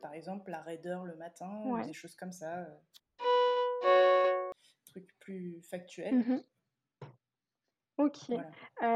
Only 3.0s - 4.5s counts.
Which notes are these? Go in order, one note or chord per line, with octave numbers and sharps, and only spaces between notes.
B4
F#4 C#5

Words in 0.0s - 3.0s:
Par exemple, la raideur le matin, ou des choses comme ça,